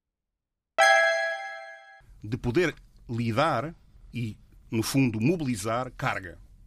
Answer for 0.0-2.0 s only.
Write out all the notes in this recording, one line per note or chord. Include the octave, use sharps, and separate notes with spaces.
E5 G5 G#6 C7